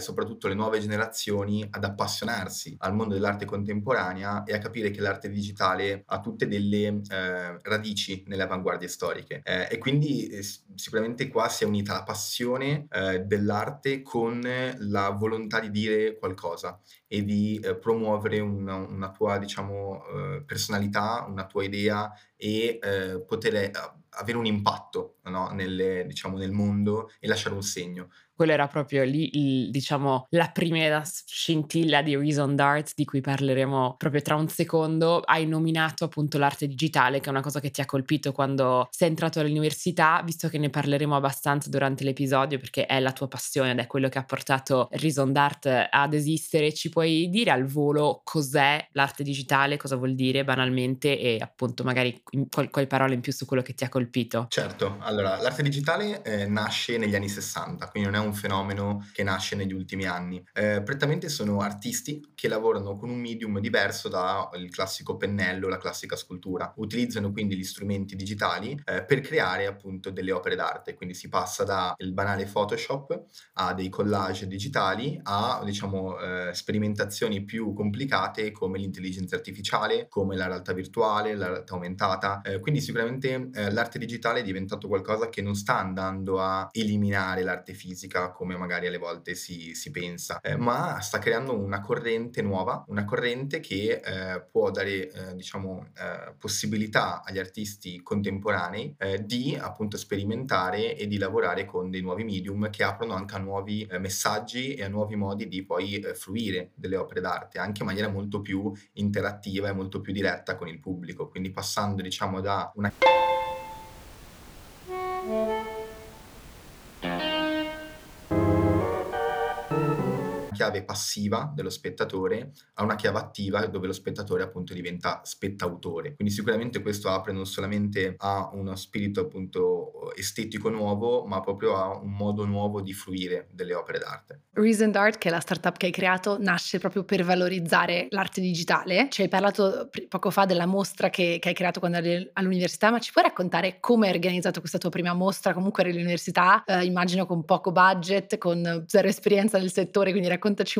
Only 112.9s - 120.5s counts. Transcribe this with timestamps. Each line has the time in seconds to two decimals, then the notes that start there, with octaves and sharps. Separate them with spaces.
113.02 C5 A5
114.88 F#4
115.24 A3
115.46 A4
117.04 F2
117.20 D#4
118.31 E2 G2 D#4 E4 G#4 C5
118.81 F#4 A#4 C#5 D5
119.13 A#4 D5 F#5 G5
119.71 D3 E3 A4 A#4 E6
119.99 C3 F#3 G3 B4
120.18 C#4 A4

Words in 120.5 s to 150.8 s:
chiave passiva dello spettatore a una chiave attiva dove lo spettatore appunto diventa spettatore autore. Quindi sicuramente questo apre non solamente a uno spirito appunto estetico nuovo, ma proprio a un modo nuovo di fruire delle opere d'arte. Reason Art, che è la startup che hai creato, nasce proprio per valorizzare l'arte digitale. Ci hai parlato poco fa della mostra che, che hai creato quando eri all'università, ma ci puoi raccontare come hai organizzato questa tua prima mostra? Comunque eri all'università, eh, immagino con poco budget, con zero esperienza nel settore, quindi raccontaci